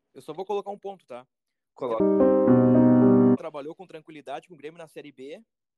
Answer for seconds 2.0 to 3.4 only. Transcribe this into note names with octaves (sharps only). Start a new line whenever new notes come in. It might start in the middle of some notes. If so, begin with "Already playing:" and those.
Already playing: G3 D#4
C4
B2
D#4
G3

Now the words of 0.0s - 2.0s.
Eu só vou colocar um ponto, tá? Coloca.